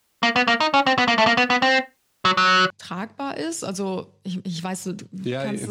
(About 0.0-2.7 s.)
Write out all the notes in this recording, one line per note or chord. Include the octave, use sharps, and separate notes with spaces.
A#3
B3
A#3
D#4
C#4
C4
B3
A#3
A3
A#3
B3
B3
C4
F#3
F#3